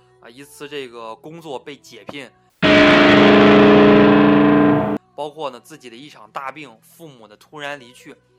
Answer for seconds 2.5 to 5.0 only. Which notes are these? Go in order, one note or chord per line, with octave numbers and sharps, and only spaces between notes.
D3 G#3